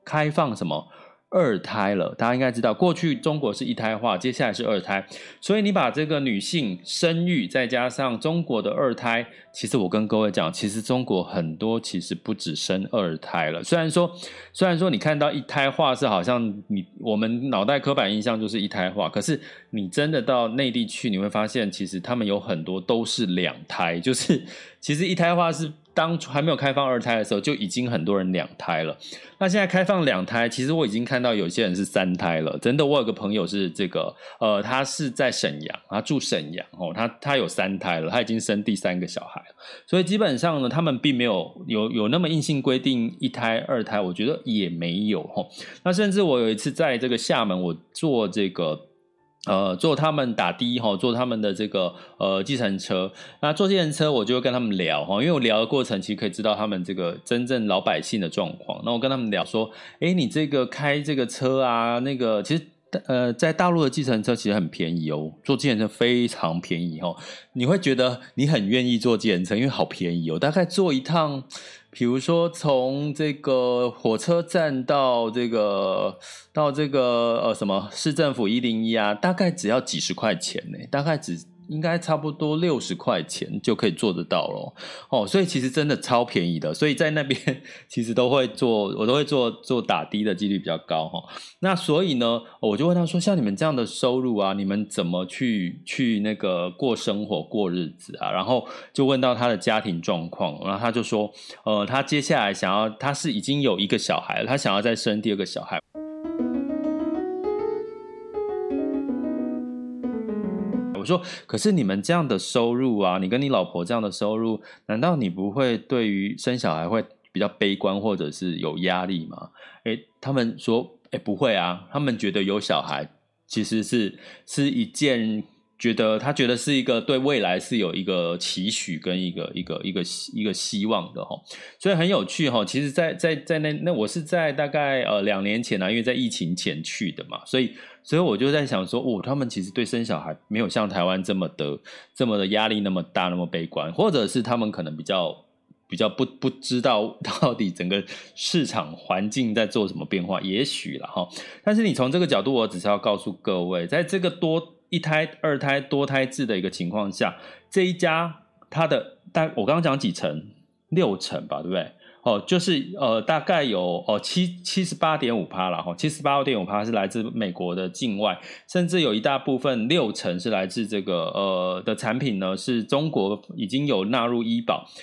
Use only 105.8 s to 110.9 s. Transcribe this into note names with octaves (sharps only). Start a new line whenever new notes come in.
D#4
E4
B3
C#4
D#4
D#4
E4
F#4
G#4
A4
G#4
F#4
C#4
D#4
C#4
B3
E4
D#4
B3
B3
A3
G#3
F#3
G#3
B3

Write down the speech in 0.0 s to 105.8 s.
开放什么？二胎了，大家应该知道，过去中国是一胎化，接下来是二胎，所以你把这个女性生育再加上中国的二胎，其实我跟各位讲，其实中国很多其实不止生二胎了。虽然说，虽然说你看到一胎化是好像你我们脑袋刻板印象就是一胎化，可是你真的到内地去，你会发现其实他们有很多都是两胎，就是其实一胎化是。当初还没有开放二胎的时候，就已经很多人两胎了。那现在开放两胎，其实我已经看到有些人是三胎了。真的，我有个朋友是这个，呃，他是在沈阳，他住沈阳哦，他他有三胎了，他已经生第三个小孩了。所以基本上呢，他们并没有有有那么硬性规定一胎二胎，我觉得也没有齁。那甚至我有一次在这个厦门，我做这个。呃，坐他们打的哈，坐他们的这个呃计程车。那坐计程车，我就跟他们聊哈，因为我聊的过程其实可以知道他们这个真正老百姓的状况。那我跟他们聊说，诶，你这个开这个车啊，那个其实呃，在大陆的计程车其实很便宜哦，坐计程车非常便宜哦，你会觉得你很愿意坐计程车，因为好便宜哦，大概坐一趟。比如说，从这个火车站到这个到这个呃什么市政府一零一啊，大概只要几十块钱呢，大概只应该差不多六十块钱就可以做得到咯。哦，所以其实真的超便宜的，所以在那边其实都会做，我都会做做打的的几率比较高哈。那所以呢，我就问他说，像你们这样的收入啊，你们怎么去去那个过生活过日子啊？然后就问到他的家庭状况，然后他就说，呃，他接下来想要，他是已经有一个小孩，他想要再生第二个小孩。